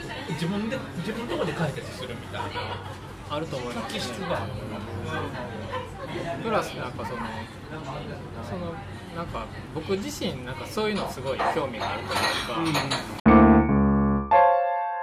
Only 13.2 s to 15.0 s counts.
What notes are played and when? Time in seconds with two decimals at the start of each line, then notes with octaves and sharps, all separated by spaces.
13.26 D2 A#3 E4 C5 D6 C#7
13.69 C#2
14.31 C5 C#5 F5 A5